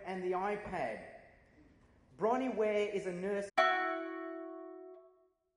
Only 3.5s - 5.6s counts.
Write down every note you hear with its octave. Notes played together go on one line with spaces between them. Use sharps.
E4 F#4 C#6